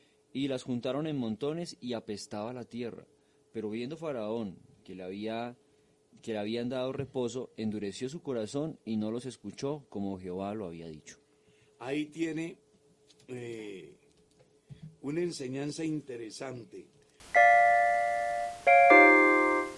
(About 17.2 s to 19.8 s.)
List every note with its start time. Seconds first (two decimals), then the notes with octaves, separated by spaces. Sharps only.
17.35 D5 F5 B6
18.67 C#5 F5 D7
18.90 D#4 F4 G4 C5 D6 C7